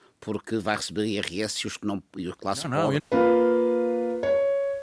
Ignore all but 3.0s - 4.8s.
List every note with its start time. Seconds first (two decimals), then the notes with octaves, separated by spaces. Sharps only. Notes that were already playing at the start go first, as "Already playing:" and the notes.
3.12 A#3 F4 B4
4.23 C#5